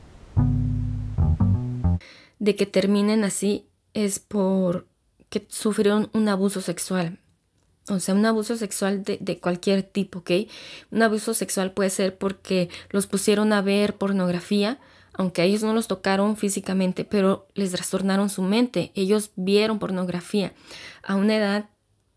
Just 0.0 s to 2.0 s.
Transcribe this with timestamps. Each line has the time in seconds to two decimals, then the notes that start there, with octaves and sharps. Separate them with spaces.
0.37 G#1 C#3 B3
1.18 F1 D#2
1.40 F#1 G2 F#3 A#3
1.54 B2
1.84 F2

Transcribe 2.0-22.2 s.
de que terminen así es por que sufrieron un abuso sexual. O sea, un abuso sexual de, de, cualquier tipo, ¿ok? Un abuso sexual puede ser porque los pusieron a ver pornografía, aunque a ellos no los tocaron físicamente, pero les trastornaron su mente. Ellos vieron pornografía a una edad